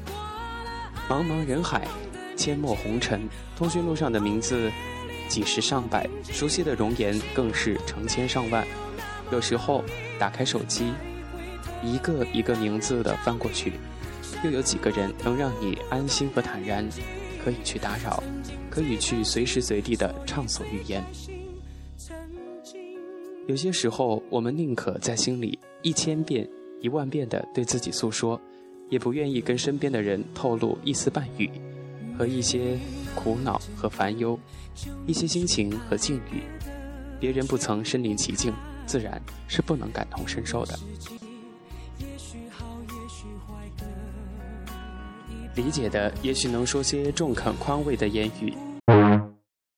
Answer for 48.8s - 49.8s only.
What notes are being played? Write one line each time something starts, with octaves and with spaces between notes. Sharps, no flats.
A#2
G#2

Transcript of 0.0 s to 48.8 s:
茫茫人海，阡陌红尘，通讯录上的名字几十上百，熟悉的容颜更是成千上万。有时候打开手机，一个一个名字的翻过去，又有几个人能让你安心和坦然，可以去打扰，可以去随时随地的畅所欲言。有些时候，我们宁可在心里一千遍、一万遍地对自己诉说，也不愿意跟身边的人透露一丝半语，和一些苦恼和烦忧，一些心情和境遇，别人不曾身临其境，自然是不能感同身受的。理解的也许能说些中肯宽慰的言语，